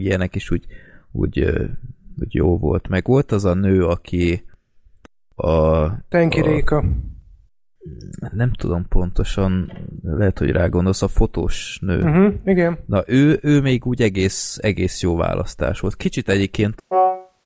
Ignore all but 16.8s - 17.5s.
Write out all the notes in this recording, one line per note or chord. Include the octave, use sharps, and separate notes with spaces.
F#3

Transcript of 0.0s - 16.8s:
ilyenek is úgy, úgy, úgy jó volt. Meg volt az a nő, aki a, Tenki a Réka. Nem tudom pontosan, lehet, hogy rá gondolsz, a fotós nő. Uh-huh, igen. Na, ő, ő még úgy egész, egész jó választás volt. Kicsit egyébként